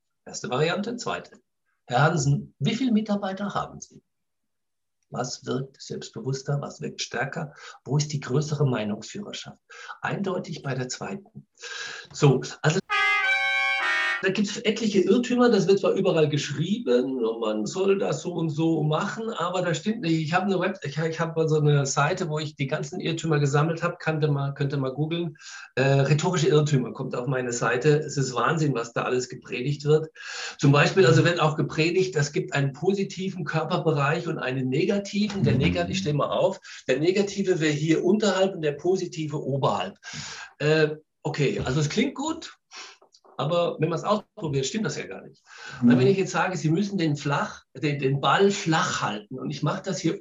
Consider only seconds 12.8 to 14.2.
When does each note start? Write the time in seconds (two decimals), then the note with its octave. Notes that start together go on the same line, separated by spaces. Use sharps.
12.90 G4 G#4
13.23 C#5 G5
13.80 C#4 D#4 E4 F#4 G4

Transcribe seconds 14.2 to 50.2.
da gibt es etliche Irrtümer. Das wird zwar überall geschrieben man soll das so und so machen, aber das stimmt nicht. Ich habe eine Web, ich, ich habe so eine Seite, wo ich die ganzen Irrtümer gesammelt habe. Könnte mal, könnte mal googeln. Äh, rhetorische Irrtümer kommt auf meine Seite. Es ist Wahnsinn, was da alles gepredigt wird. Zum Beispiel, also wird auch gepredigt, es gibt einen positiven Körperbereich und einen negativen. Der negativ, ich stehe mal auf auf. Der negative wäre hier unterhalb und der positive oberhalb. Äh, okay, also es klingt gut, aber wenn man es ausprobiert, stimmt das ja gar nicht. Mhm. wenn ich jetzt sage, Sie müssen den, flach, den, den Ball flach halten und ich mache das hier